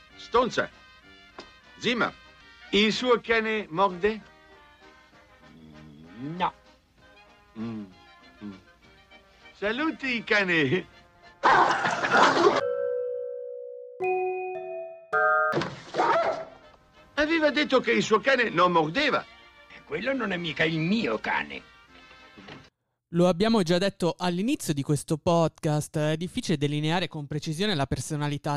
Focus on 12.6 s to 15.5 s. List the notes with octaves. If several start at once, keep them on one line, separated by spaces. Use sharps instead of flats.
B4 C#5
F#4 F#5 D#7
E5
A4 D#5 F#5 D#6 F6 G6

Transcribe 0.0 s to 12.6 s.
Stonza. Zimmer. Il suo cane morde? No. Mm. Mm. Saluti, cane.